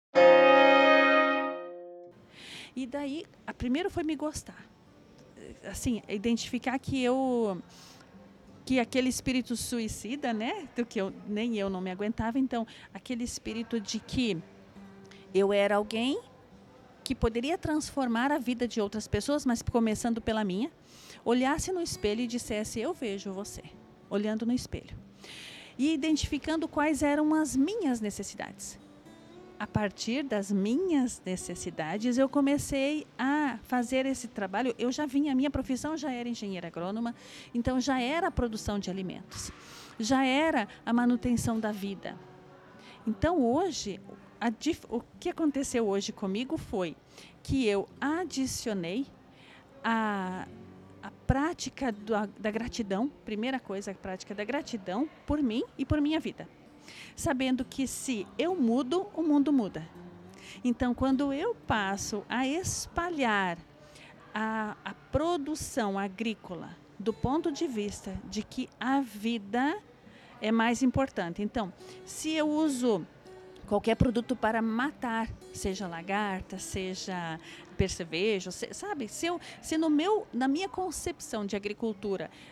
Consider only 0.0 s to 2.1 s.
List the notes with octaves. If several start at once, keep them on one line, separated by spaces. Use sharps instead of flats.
F3 C#4 D#4 D#5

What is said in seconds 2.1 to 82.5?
E daí, a primeiro foi me gostar, assim, identificar que eu que aquele espírito suicida, né, do que eu nem eu não me aguentava, então aquele espírito de que eu era alguém que poderia transformar a vida de outras pessoas, mas começando pela minha, olhasse no espelho e dissesse: Eu vejo você, olhando no espelho. E identificando quais eram as minhas necessidades. A partir das minhas necessidades, eu comecei a fazer esse trabalho. Eu já vinha, a minha profissão já era engenheira agrônoma, então já era a produção de alimentos, já era a manutenção da vida. Então hoje, a, o que aconteceu hoje comigo foi que eu adicionei a, a prática do, a, da gratidão, primeira coisa, a prática da gratidão por mim e por minha vida. Sabendo que se eu mudo, o mundo muda. Então, quando eu passo a espalhar a, a produção agrícola do ponto de vista de que a vida é mais importante. Então, se eu uso qualquer produto para matar, seja lagarta, seja percevejo, se, sabe? Se, eu, se no meu, na minha concepção de agricultura,